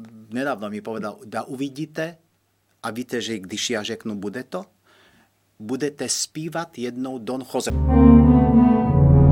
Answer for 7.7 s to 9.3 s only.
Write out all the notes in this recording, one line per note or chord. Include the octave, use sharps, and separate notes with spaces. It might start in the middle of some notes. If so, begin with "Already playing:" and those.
Already playing: D2 C3
A#3 C4
A3 B3
A3 B3
F1 E2 C#3